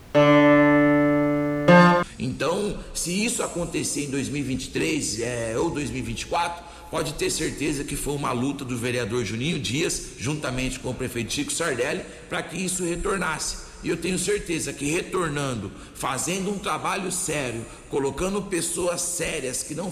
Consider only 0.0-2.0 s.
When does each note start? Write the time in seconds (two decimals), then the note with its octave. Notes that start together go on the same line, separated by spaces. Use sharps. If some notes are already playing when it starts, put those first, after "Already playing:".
0.15 D3
1.68 F3